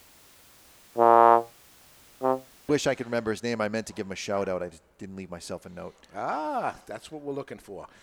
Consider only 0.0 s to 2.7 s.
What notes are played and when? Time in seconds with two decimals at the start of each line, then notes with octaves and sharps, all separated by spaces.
0.98 A#2
2.23 C3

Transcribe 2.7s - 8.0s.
wish I could remember his name. I meant to give him a shout out. I just didn't leave myself a note. Ah, that's what we're looking for.